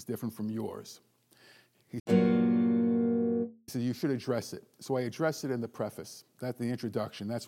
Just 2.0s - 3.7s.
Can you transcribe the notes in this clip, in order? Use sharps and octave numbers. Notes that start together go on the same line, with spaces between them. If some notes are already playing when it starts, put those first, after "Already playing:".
G2 A#2 F#3 A#3 F4 F#4